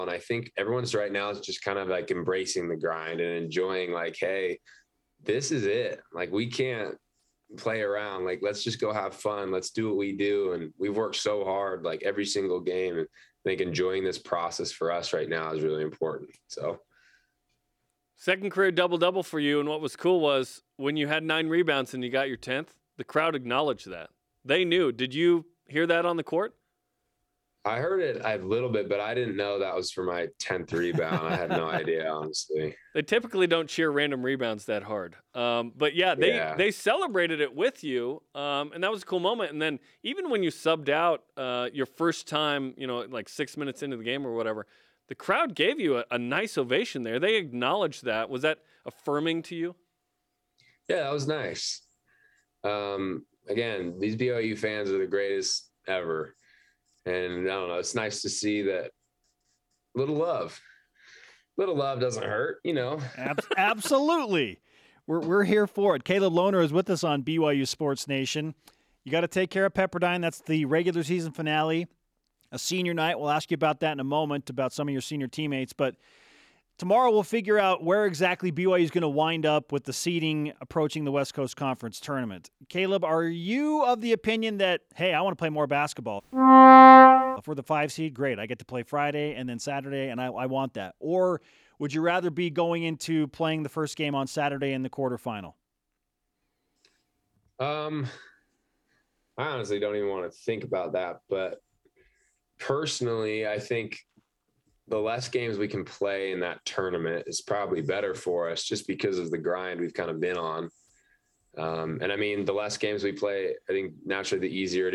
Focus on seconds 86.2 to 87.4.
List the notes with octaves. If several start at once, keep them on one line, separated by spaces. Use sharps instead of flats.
C4